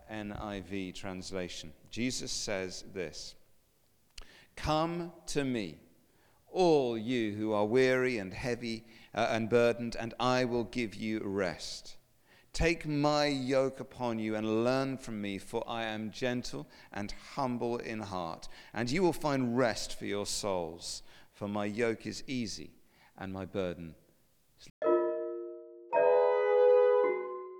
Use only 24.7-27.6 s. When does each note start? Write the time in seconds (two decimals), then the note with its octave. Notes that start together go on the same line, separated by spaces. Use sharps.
24.82 F4 A#4 D#5
25.93 G#4 B4 D5 E5 A#5
27.04 F#4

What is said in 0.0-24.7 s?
NIV translation, Jesus says this. Come to me, all you who are weary and heavy uh, and burdened, and I will give you rest. Take my yoke upon you and learn from me, for I am gentle and humble in heart, and you will find rest for your souls. For my yoke is easy and my burden is